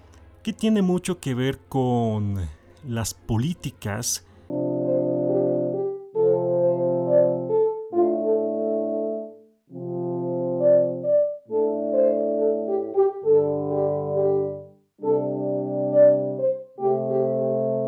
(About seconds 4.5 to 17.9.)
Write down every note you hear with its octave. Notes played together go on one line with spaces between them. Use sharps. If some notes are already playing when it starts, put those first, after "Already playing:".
Already playing: C3 F3 D4
C5
G4
G4
C3 F3 C4 A4
C5
D5
A4
A2 A3 D4 F4
A4
C3 F3 C4
D5
D5
A2 A3 D4 A4
C5
A4
G4
G4
G2 D3 G3 A4
G4
G4
C3 G3 D4 A4
D5
C5
C3 A3 C4 G4
G4
G4